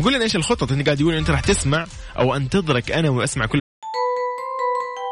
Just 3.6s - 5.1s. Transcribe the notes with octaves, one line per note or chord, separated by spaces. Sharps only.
A5
B4 B5
B4 B5
C5 C6
B4 B5
C6
B4 B5
G5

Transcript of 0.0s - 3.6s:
قول لنا إيش الخطط؟ انت قاعد يقول إنت راح تسمع أو أنتظرك أنا وأسمع كل